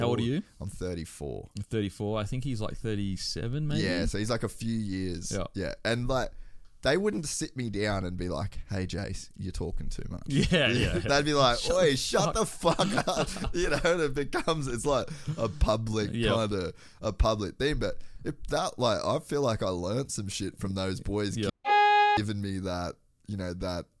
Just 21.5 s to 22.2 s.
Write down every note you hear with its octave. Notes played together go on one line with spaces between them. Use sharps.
G#4